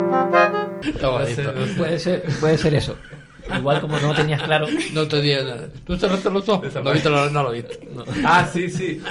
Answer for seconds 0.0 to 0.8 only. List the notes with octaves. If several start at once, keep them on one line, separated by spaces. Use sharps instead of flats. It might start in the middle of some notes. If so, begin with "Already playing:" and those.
Already playing: F3 G3
C4
F4 C5 D#5 G#5
G#4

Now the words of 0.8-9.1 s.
No sé, no sé. Puede ser, puede ser eso. Igual como no tenías claro. No tenía nada. ¿Tú cerraste los ojos? No, viste, no, no lo viste. No. Ah, sí, sí.